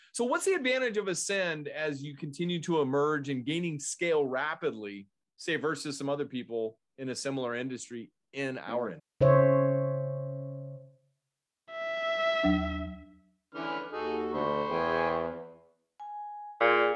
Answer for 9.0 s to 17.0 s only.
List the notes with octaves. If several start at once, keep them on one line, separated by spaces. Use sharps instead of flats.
C#3 C5 C#5 E5
E5
D#2 F#3 D4
D3 E3 C#4 E4 B4 F6
D#2 D#4 F#4 G#4 A4
D2 C5 B5 C#6
E2 G#4 G5 G#5
G#5
A#2 G#4 D5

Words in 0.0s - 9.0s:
so what's the advantage of ascend as you continue to emerge and gaining scale rapidly say versus some other people in a similar industry in our mm-hmm.